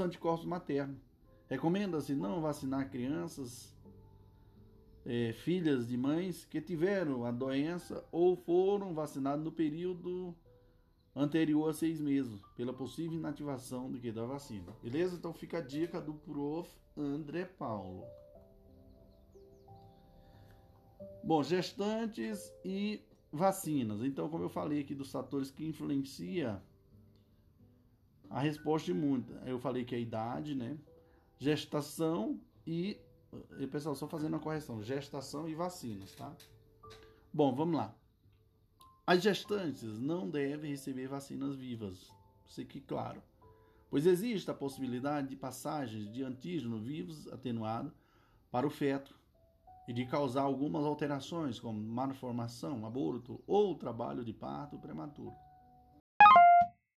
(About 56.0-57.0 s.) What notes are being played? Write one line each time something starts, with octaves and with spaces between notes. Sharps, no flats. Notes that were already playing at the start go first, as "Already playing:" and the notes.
G#5
D#6
C6
F5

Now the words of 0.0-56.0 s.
anticorpos maternos. Recomenda-se não vacinar crianças, é, filhas de mães que tiveram a doença ou foram vacinadas no período anterior a seis meses, pela possível inativação do que da vacina. Beleza? Então fica a dica do prof. André Paulo. Bom, gestantes e vacinas. Então, como eu falei aqui dos fatores que influencia a resposta imune, eu falei que é a idade, né? Gestação e, e pessoal, só fazendo a correção, gestação e vacinas, tá? Bom, vamos lá. As gestantes não devem receber vacinas vivas, isso aqui claro, pois existe a possibilidade de passagens de antígeno vivos atenuado para o feto e de causar algumas alterações, como malformação, aborto ou trabalho de parto prematuro.